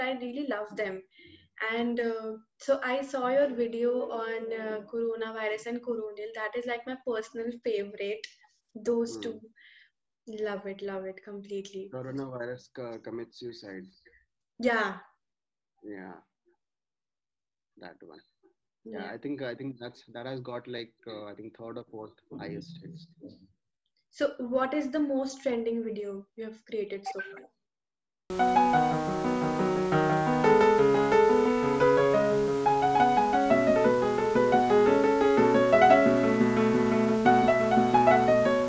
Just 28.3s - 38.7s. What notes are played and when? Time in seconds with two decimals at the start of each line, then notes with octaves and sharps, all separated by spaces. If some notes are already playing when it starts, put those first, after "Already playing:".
Already playing: F#3
28.39 B3 F#5
28.56 B3 G#5
28.73 D#3 F#5
28.91 D#3
29.07 F#3
29.24 B3
29.41 D#3
29.59 F#3
29.76 F#3
29.92 D#3
30.09 D#3
30.26 B3
30.43 G#3 A4
30.61 G#3 A4
30.78 C#3
30.94 G#3 G#4
31.12 G#3 A4
31.29 B3
31.45 B3
31.63 C#3
31.80 C#3 B4
31.97 C#3 C#5
32.13 G#3 D#5
32.31 C#3
32.48 C#3
32.66 C#3 G#5
32.82 C#3 F#5
32.95 G#5
32.99 B3 F#5
33.17 G#3 G#5
33.33 C#4 F#5
33.50 B2 E5
33.67 B2 D#5
33.76 A4
33.84 B2 B4
34.01 G#3 G#4
34.18 G#3 A4
34.35 B2 B4
34.52 B2 F#5
34.70 G#3 G#4
34.86 C#4 A4
35.04 C#4 A4
35.21 C#4 G#4
35.37 B2 A4
35.54 B2 C#5
35.72 G#3 E5
35.82 F#5
35.90 C#4 E5
36.06 B2
36.23 A3
36.40 B2
36.57 A3
36.74 B2
36.91 A3
37.08 A3
37.25 B2 F#5
37.43 B2
37.48 E5
37.60 A3
37.71 F#5
37.77 B2
37.93 B2 G#5
38.07 E5
38.10 A3 F#5
38.28 B2 D#5
38.45 B2 C#5